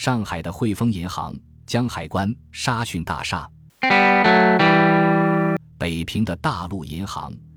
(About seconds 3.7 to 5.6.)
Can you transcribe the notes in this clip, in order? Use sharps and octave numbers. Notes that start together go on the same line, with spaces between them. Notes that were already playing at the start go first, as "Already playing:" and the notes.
C4
G3 B3
F#3 A3
E3 G3